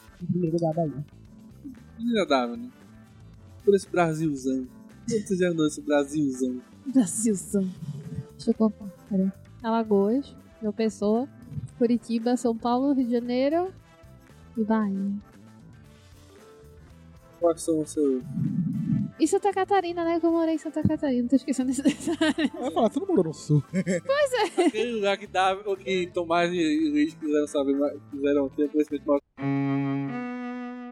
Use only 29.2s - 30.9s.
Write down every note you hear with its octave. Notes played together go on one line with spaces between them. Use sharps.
C#3
B3